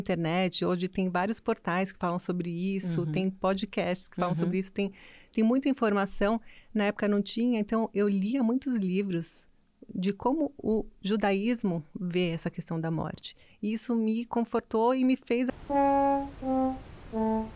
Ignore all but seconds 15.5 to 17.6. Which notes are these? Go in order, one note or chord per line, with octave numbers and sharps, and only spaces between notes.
C#4
C4
A3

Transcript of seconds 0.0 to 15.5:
internet. Hoje tem vários portais que falam sobre isso, uhum. tem podcasts que falam uhum. sobre isso, tem, tem muita informação. Na época não tinha, então eu lia muitos livros de como o judaísmo vê essa questão da morte. E isso me confortou e me fez